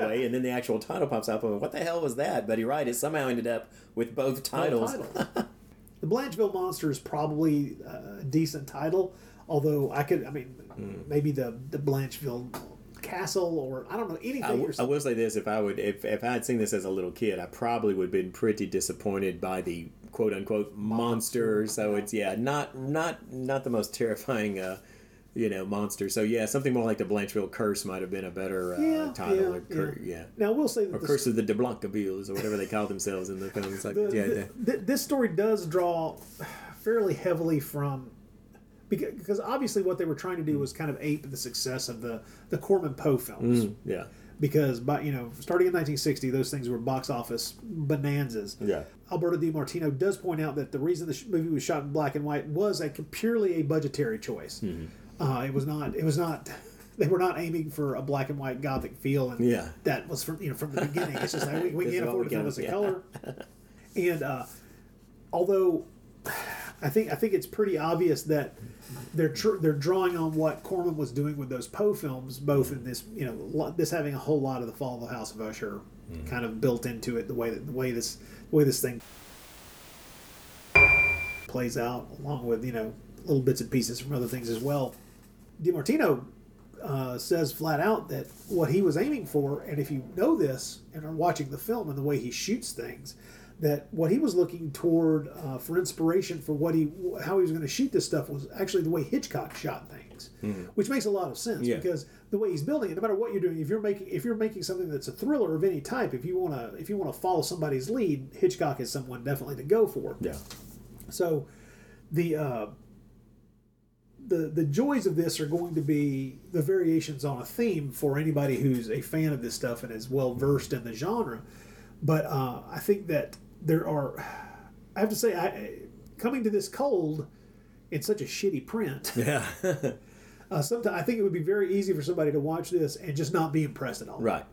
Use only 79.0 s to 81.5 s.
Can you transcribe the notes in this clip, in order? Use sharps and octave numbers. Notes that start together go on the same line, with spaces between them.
D7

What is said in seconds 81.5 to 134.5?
plays out, along with you know little bits and pieces from other things as well. De Martino uh, says flat out that what he was aiming for, and if you know this and are watching the film and the way he shoots things, that what he was looking toward uh, for inspiration for what he how he was going to shoot this stuff was actually the way Hitchcock shot things, which makes a lot of sense Yeah. because the way he's building it, no matter what you're doing, if you're making if you're making something that's a thriller of any type, if you want to if you want to follow somebody's lead, Hitchcock is someone definitely to go for. Yeah. So the uh, the the joys of this are going to be the variations on a theme for anybody who's a fan of this stuff and is well versed in the genre. But uh, I think that there are, I have to say, I coming to this cold in such a shitty print. Yeah. Uh, sometimes I think it would be very easy for somebody to watch this and just not be impressed at all right.